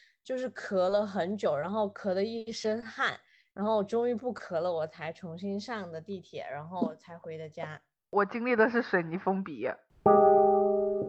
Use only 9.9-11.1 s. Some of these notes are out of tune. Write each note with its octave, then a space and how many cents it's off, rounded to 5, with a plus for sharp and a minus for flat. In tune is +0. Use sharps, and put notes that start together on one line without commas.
G#3 +0 G4 +0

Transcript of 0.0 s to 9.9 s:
就是咳了很久，然后咳的一身汗，然后终于不咳了，我才重新上的地铁，然后才回的家。我经历的是水泥封鼻，